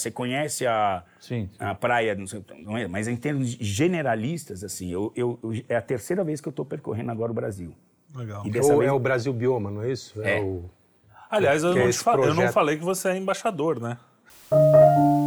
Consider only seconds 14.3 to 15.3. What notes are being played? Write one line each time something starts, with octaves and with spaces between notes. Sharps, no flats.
D3 D#5
D#5
F5
D4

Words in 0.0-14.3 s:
Você conhece a, Sim, sim. a praia, não sei, não é, mas em termos generalistas, assim, eu, eu- eu- é a terceira vez que eu estou percorrendo agora o Brasil. Legal. E dessa Ou vez é o Brasil Bioma, não é isso? É. o... Aliás, eu é não, fa- eu não falei que você é embaixador, né?